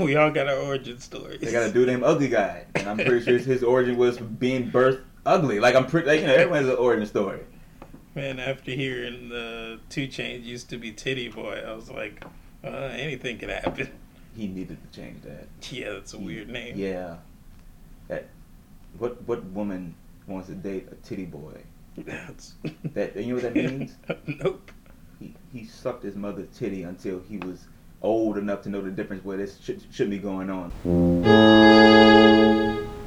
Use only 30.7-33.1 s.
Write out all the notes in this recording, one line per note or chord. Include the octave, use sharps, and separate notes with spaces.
F2
A2 G#4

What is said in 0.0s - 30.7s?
we all got our origin stories. They got a dude named Ugly Guy. And I'm pretty sure his- origin was being birthed ugly. Like, I'm pretty, like, you know, everyone has an origin story. Man, after hearing the 2 Chainz used to be Titty Boy, I was like, uh, anything could happen. He needed to change that. Yeah, that's a weird name. Yeah. That, what, what woman wants to date a titty boy? That's, That, you know what that means? nope. he, he sucked his mother's titty until he was old enough to know the difference where this should, should be going on.